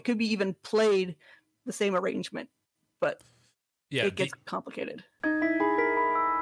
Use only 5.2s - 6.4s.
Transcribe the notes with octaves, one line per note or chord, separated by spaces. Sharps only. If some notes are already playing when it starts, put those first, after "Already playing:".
D#4 G#6
E4 B6
G#4 B5
A#4 B6
B5
E6